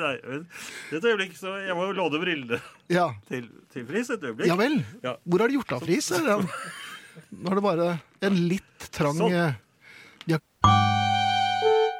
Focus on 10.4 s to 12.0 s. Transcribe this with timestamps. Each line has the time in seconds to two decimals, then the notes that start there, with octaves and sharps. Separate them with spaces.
10.64 G#2 F#5 G5 D6
11.62 A4